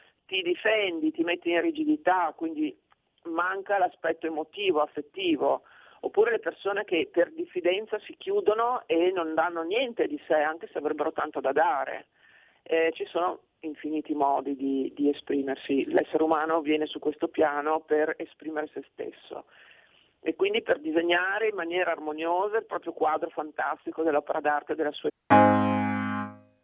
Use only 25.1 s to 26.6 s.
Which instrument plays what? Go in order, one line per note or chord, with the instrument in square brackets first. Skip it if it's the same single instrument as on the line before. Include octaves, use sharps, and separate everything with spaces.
[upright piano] G#2 G#3 C4 G#5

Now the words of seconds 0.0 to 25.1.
ti difendi, ti metti in rigidità, quindi manca l'aspetto emotivo, affettivo, oppure le persone che per diffidenza si chiudono e non danno niente di sé, anche se avrebbero tanto da dare. Eh, ci sono infiniti modi di, di, esprimersi, l'essere umano viene su questo piano per esprimere se stesso e quindi per disegnare in maniera armoniosa il proprio quadro fantastico dell'opera d'arte della sua